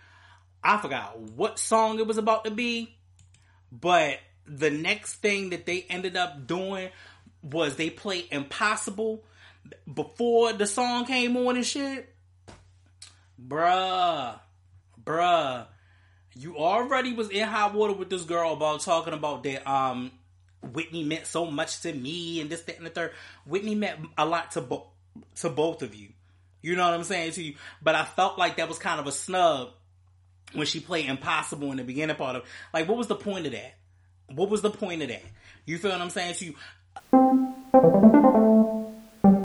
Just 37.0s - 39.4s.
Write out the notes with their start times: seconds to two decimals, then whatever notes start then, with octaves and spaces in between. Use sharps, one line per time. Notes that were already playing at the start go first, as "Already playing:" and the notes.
37.13 C4
37.74 C4
37.83 E3
37.94 G3
38.03 A3
38.14 D4
38.24 C4
38.34 A3
39.24 G3